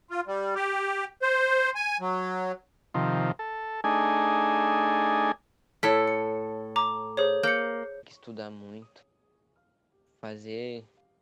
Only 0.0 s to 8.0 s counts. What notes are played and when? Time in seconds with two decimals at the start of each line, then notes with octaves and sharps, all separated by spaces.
0.10 F4
0.27 G3
0.55 G4
1.22 C5
1.75 G#5
2.00 F#3
2.94 C3 D#3 F3
3.39 A4
3.84 A3 D4 D#4 G#4 G#5
5.83 A2 A4 C#5 B6
6.08 C#7
6.76 A#5 D6
7.17 G#4 C5 C#5
7.43 A#3 G6 C#7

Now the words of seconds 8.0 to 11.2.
que estudar muito. Fazer